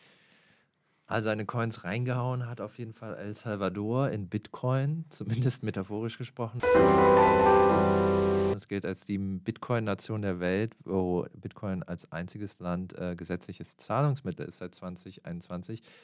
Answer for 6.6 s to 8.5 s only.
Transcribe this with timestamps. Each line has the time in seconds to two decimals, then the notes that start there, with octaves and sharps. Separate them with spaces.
6.63 B4
6.74 F#2 E3 G3 C4 C5
6.98 B4 B5
7.17 A5
7.22 B4 B5
7.39 A5
7.46 G4 G5
7.69 F#2 E3 G3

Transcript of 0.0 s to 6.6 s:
all seine Coins reingehauen hat, auf jeden Fall El Salvador in Bitcoin, zumindest metaphorisch gesprochen.